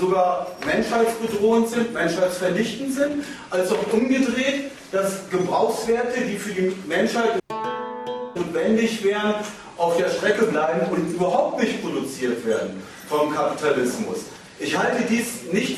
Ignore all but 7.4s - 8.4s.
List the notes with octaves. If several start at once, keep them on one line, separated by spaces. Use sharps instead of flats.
A3
B3
B3